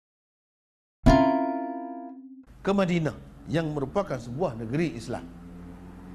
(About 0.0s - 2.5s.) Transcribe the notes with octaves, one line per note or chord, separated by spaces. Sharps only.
C4 C#4 E4 F4 A#4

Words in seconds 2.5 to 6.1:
ke Madinah yang merupakan sebuah negeri Islam.